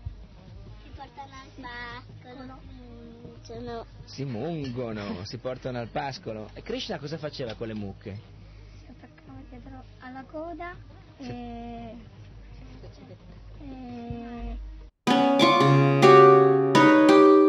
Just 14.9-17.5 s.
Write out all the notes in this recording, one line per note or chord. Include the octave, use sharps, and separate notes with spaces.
B3 C#4
F4 C#6 D6
C#3
F#4 G4 C#5
D#4 B4 C#5
G4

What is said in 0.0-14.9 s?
Si portano al pascolo. Sono... Si mungono, si portano al pascolo. E Krishna cosa faceva con le mucche? Si attaccava dietro alla coda e... e...